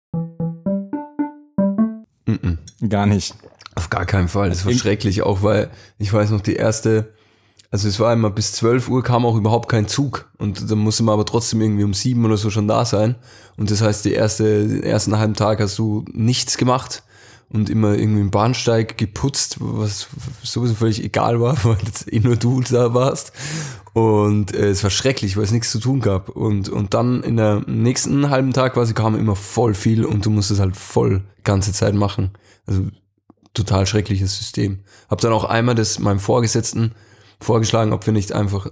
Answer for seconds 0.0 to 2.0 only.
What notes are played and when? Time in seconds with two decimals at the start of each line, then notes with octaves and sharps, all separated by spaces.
0.14 E3
0.40 E3
0.66 G3
0.93 D4
1.19 D4
1.58 G3
1.78 A3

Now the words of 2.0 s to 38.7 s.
Mm-mm. Gar nicht. Auf gar keinen Fall. Das war In- schrecklich, auch weil ich weiß noch, die erste, also es war immer bis 12 Uhr kam auch überhaupt kein Zug. Und dann musste man aber trotzdem irgendwie um sieben oder so schon da sein. Und das heißt, die erste, den ersten halben Tag hast du nichts gemacht und immer irgendwie im Bahnsteig geputzt, was sowieso völlig egal war, weil jetzt eh nur du da warst. Und äh, es war schrecklich, weil es nichts zu tun gab. Und, und dann in der nächsten halben Tag quasi kam immer voll viel und du musstest halt voll ganze Zeit machen. Also total schreckliches System. Hab dann auch einmal das meinem Vorgesetzten vorgeschlagen, ob wir nicht einfach